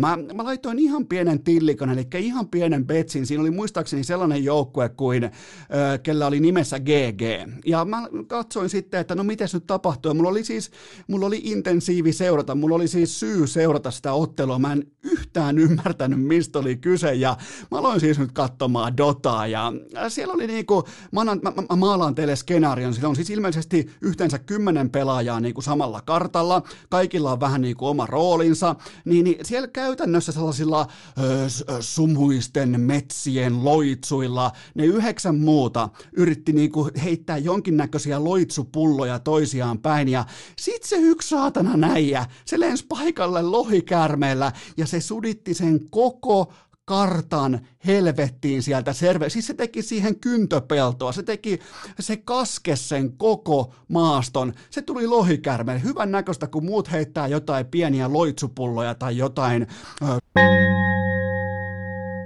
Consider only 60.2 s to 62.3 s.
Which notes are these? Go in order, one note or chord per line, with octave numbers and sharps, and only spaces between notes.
G2 F#3 C5 G#5 G#6 A#6